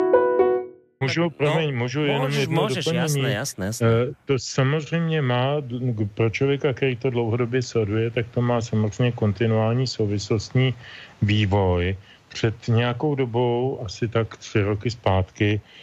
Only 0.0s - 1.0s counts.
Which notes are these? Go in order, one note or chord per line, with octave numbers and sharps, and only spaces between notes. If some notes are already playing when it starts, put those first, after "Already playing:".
Already playing: E4 F#4
B4
F#4